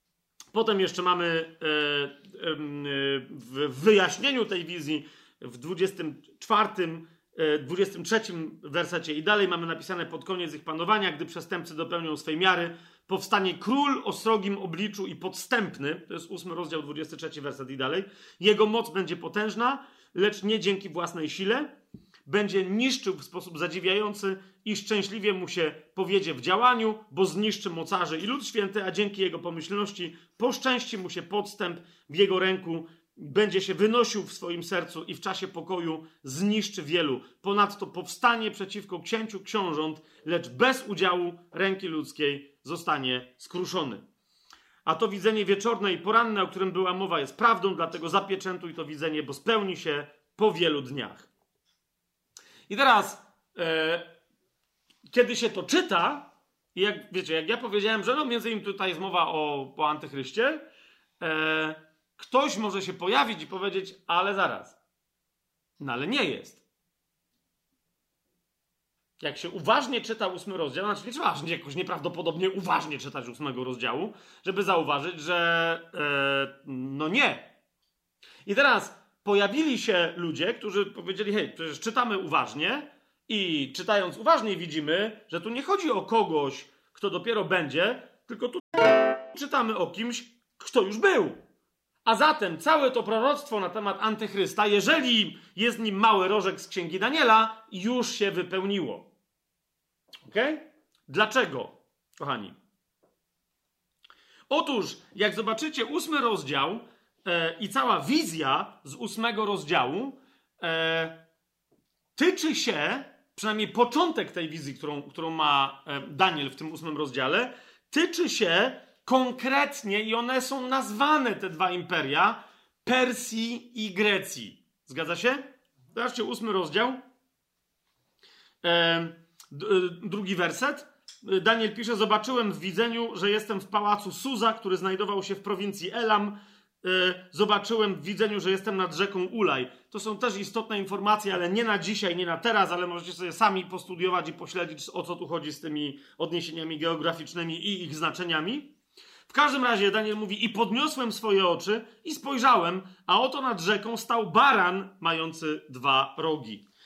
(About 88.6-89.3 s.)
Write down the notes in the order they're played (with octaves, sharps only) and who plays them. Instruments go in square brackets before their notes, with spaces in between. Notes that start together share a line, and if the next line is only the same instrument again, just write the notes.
[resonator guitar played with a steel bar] E4
A#4
A3
C4
G4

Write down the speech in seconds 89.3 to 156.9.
czytamy o kimś, kto już był. A zatem całe to proroctwo na temat antychrysta, jeżeli jest nim mały rożek z księgi Daniela, już się wypełniło. Ok? Dlaczego, kochani? Otóż, jak zobaczycie ósmy rozdział, i cała wizja z ósmego rozdziału e, tyczy się, przynajmniej początek tej wizji, którą, którą ma e, Daniel w tym ósmym rozdziale, tyczy się konkretnie, i one są nazwane, te dwa imperia, Persji i Grecji. Zgadza się? Zobaczcie, ósmy rozdział, e, drugi werset. Daniel pisze: Zobaczyłem w widzeniu, że jestem w pałacu Suza, który znajdował się w prowincji Elam zobaczyłem w widzeniu, że jestem nad rzeką Ulaj. To są też istotne informacje, ale nie na dzisiaj, nie na teraz, ale możecie sobie sami postudiować i pośledzić, o co tu chodzi z tymi odniesieniami geograficznymi i ich znaczeniami. W każdym razie Daniel mówi: I podniosłem swoje oczy i spojrzałem, a oto nad rzeką stał baran mający dwa rogi.